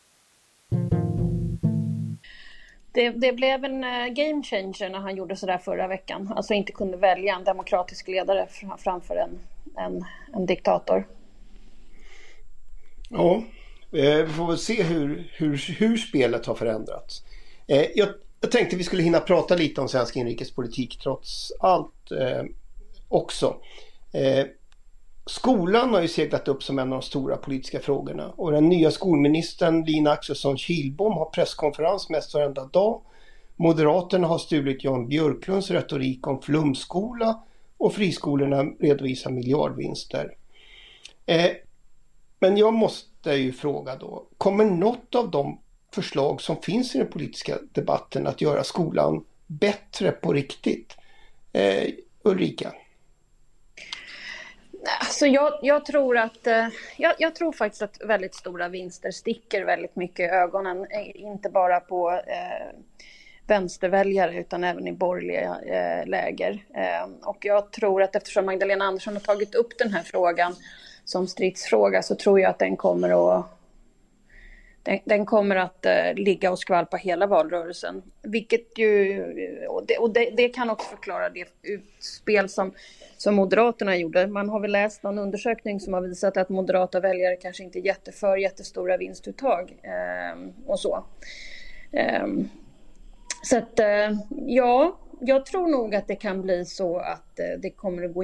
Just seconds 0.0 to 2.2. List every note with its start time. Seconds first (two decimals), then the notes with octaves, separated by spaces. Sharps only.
0.72 A#2 C#3 F3
0.91 F#2 A2 D#3 F3
1.17 F#1 A#2 E3 F3
1.63 A2 D#3 E3 A3